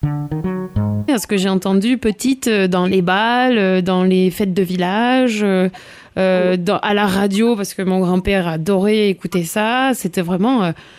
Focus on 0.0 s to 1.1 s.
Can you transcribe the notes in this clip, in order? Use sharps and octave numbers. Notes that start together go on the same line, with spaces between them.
D3
D#3
F#3
G#2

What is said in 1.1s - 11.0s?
à ce que j'ai entendu petite dans les balles, dans les fêtes de village, euh, dans, à la radio, parce que mon grand-père adorait écouter ça. C'était vraiment, euh,